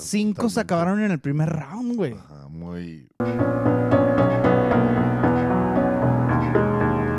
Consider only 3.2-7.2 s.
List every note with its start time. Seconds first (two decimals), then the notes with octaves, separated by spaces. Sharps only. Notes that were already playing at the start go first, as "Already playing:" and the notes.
Already playing: A#2 B3
3.39 A#1 C#4
3.65 A#1 B3
3.91 A#1 C#4
4.17 B1 C#4
4.44 B1 B3
4.71 B1 A#3
4.97 B1
5.23 E2 B3
5.50 F#3
5.75 B2 C#4
6.02 E1
6.29 D#2
6.55 G#3
6.81 D#2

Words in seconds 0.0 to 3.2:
Cinco se acabaron en el primer round, güey. Ajá, muy...